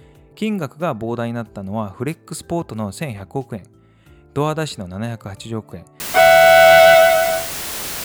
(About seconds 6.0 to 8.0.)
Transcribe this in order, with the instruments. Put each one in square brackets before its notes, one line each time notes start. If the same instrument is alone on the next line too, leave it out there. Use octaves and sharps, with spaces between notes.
[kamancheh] E5 F#5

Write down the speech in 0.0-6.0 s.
金額が膨大になったのはフレックスポートの1100億円、ドアダッシの780億円